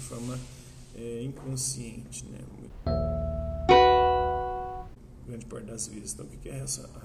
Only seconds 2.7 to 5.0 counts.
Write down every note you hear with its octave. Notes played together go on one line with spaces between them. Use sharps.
A#1 D#2 E5
F#4 B4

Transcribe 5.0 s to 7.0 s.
grande parte das vezes. Então, o que é